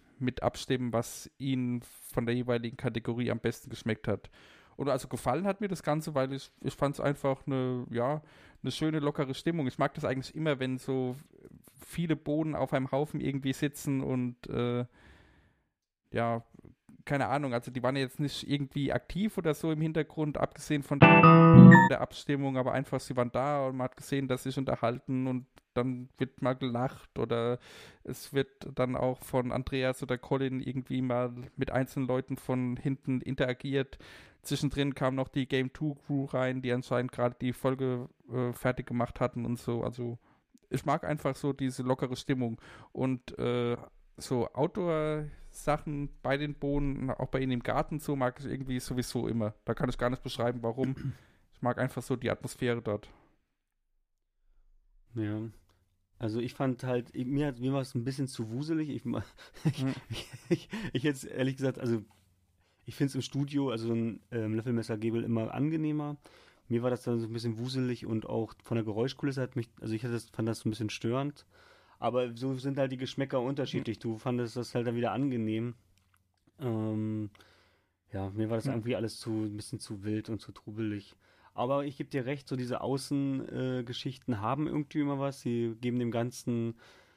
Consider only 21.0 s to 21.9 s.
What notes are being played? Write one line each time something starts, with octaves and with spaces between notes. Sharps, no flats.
E3 G3 D4
E3 D#6
C3 F#3 A#3
A#5 A6 A#6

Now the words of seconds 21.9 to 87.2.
der Abstimmung, aber einfach, sie waren da und man hat gesehen, dass sie sich unterhalten und dann wird mal gelacht oder es wird dann auch von Andreas oder Colin irgendwie mal mit einzelnen Leuten von hinten interagiert. Zwischendrin kam noch die Game 2 Crew rein, die anscheinend gerade die Folge äh, fertig gemacht hatten und so. Also ich mag einfach so diese lockere Stimmung und äh, so Outdoor-Sachen bei den Bohnen, auch bei ihnen im Garten so, mag ich irgendwie sowieso immer. Da kann ich gar nicht beschreiben, warum. Ich mag einfach so die Atmosphäre dort. Ja. Also ich fand halt, mir, hat- mir war es ein bisschen zu wuselig. Ich, ich, Hm. ich, ich jetzt ehrlich gesagt, also ich finde es im Studio, also so ein ähm, Löffelmessergebel immer angenehmer. Mir war das dann so ein bisschen wuselig und auch von der Geräuschkulisse hat mich, also ich hatte das, fand das so ein bisschen störend. Aber so sind halt die Geschmäcker unterschiedlich. Du fandest das halt dann wieder angenehm. Ähm, ja, mir war das Hm. irgendwie alles zu, ein bisschen zu wild und zu trubelig. Aber ich gebe dir recht, so diese Außengeschichten äh, haben irgendwie immer was. Sie geben dem Ganzen,